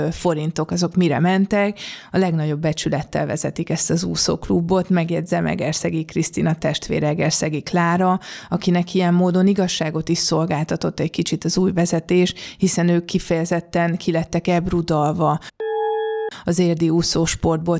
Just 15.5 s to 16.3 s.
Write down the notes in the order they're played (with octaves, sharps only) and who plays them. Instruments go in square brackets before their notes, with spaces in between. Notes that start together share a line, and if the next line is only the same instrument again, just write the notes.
[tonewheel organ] A4 G#5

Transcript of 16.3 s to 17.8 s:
az érdi úszósportból